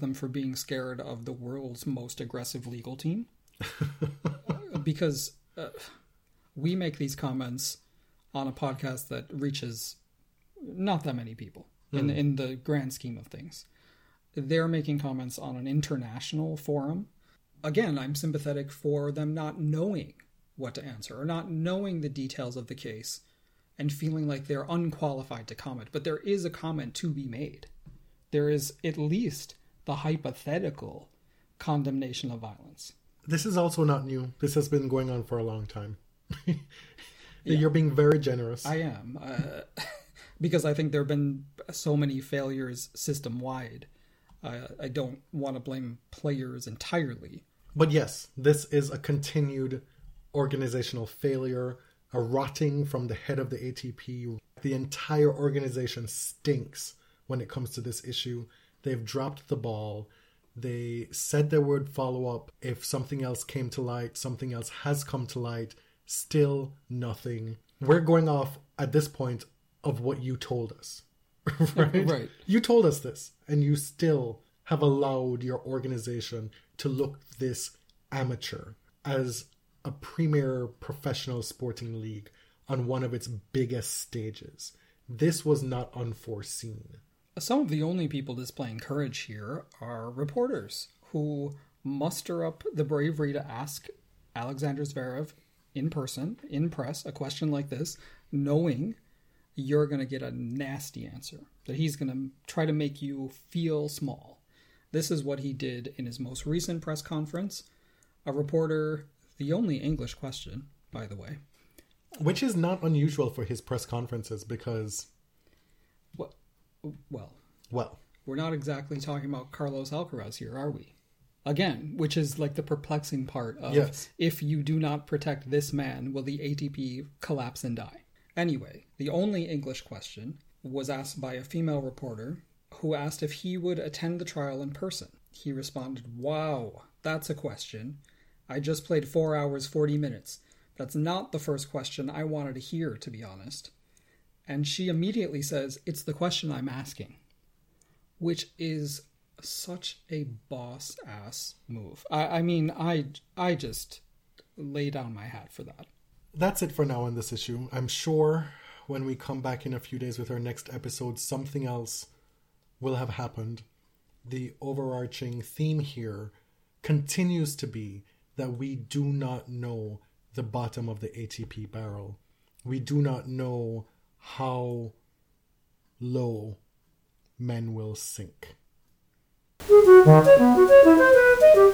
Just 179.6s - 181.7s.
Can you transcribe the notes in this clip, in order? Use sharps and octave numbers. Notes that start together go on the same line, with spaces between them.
G#4
F#4
D#3
C#5
B3
F#4
C#5
E4
C5
B4
D#5
G4